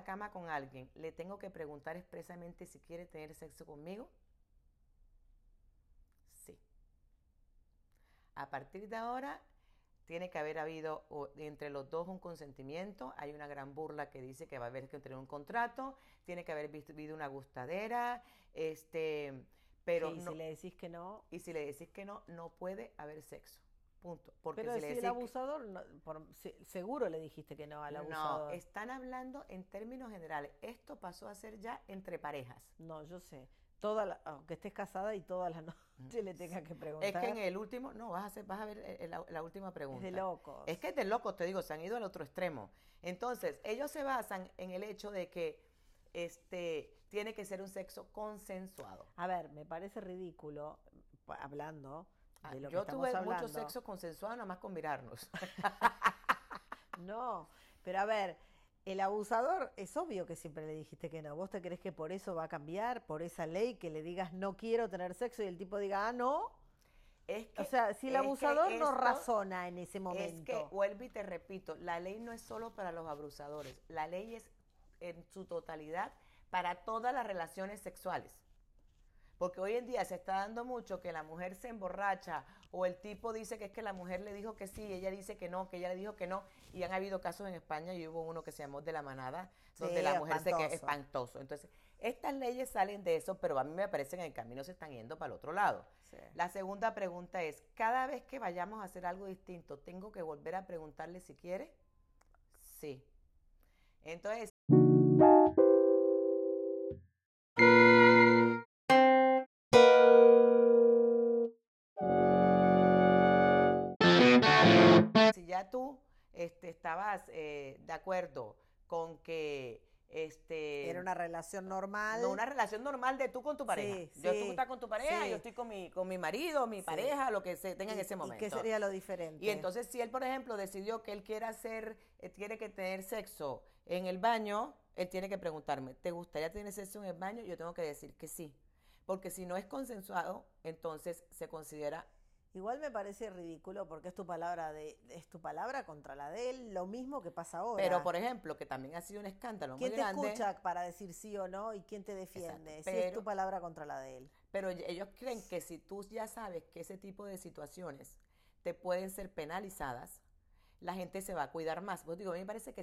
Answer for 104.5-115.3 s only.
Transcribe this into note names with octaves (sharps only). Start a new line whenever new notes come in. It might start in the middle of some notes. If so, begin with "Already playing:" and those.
C#3 E3 A#3 D4 D#4 F#4
D#4 F#4 D#5 F5 G#5 A5
E4 G4 B4 C5
A#2 A#4 B4 C7
C4
A#3 A#4 B4 D#5 F#5
F#1 F#3 G#4 D5 F#5
F3 A4
B2
A3 F#4
A2 F3
A3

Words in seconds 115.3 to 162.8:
si ya tú este, estabas eh, de acuerdo con que este, Era una relación normal. no, una relación normal de tú con tu pareja. Sí, yo sí, estás con tu pareja, sí. yo estoy con mi, con mi marido, mi pareja, lo que se tenga en ¿Y- ese momento. ¿Y qué sería lo diferente? Y entonces, si él, por ejemplo, decidió que él quiere hacer, eh, quiere que tener sexo en el baño, él tiene que preguntarme, ¿te gustaría tener sexo en el baño? Yo tengo que decir que sí. Porque si no es consensuado, entonces se considera Igual me parece ridículo porque es tu palabra de es tu palabra contra la de él, lo mismo que pasa ahora. Pero, por ejemplo, que también ha sido un escándalo ¿Quién muy te grande. escucha para decir sí o no y quién te defiende? Exacto, si es tu palabra contra la de él. Pero ellos creen que si tú ya sabes que ese tipo de situaciones te pueden ser penalizadas, la gente se va a cuidar más. Pues digo, a mí me parece que